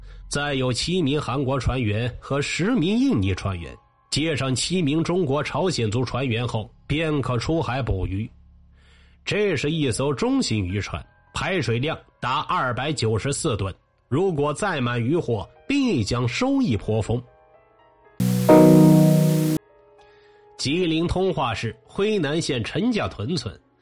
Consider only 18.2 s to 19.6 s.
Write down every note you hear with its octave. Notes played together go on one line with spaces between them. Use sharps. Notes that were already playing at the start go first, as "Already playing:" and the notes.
Already playing: B2 F#3 B3
D#3 F#3 B3 D#4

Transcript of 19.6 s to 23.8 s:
吉林通化市辉南县陈家屯村，